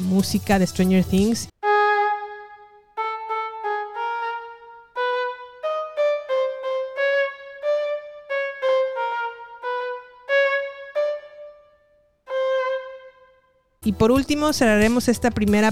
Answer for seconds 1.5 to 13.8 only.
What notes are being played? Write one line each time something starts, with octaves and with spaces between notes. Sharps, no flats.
G#4
A4
A4
G#4
A#4
B4
D#5
D5
C5
C5
C#5
D5
C#5
C5
A#4
B4
C#5
D5
C5